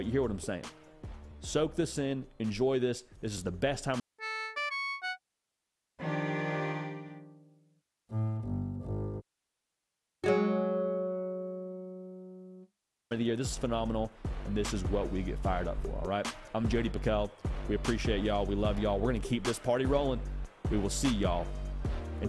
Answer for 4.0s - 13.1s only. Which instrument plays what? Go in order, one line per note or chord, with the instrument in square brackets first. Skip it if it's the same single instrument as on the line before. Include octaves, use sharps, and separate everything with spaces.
[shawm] A4
D5
C#6
F#5
[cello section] D#3 F3 D4 G4
[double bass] A2
G1
G#1
[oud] F#3 G#3 F#4